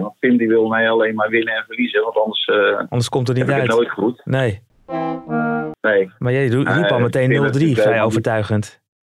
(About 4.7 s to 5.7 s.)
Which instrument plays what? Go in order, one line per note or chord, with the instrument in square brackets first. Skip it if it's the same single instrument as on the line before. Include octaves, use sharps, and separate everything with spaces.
[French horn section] E3 C4 E4
[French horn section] D#3 [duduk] A#3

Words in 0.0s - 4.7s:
Want Tim die wil mij alleen maar winnen en verliezen. Want anders, uh, anders komt het niet uit. Het nooit goed. Nee.